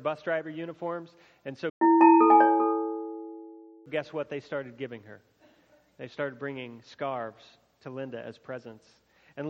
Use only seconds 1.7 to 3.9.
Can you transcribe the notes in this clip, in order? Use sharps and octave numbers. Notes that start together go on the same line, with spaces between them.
E4
E4 A5
A4
G#5
C#5
A4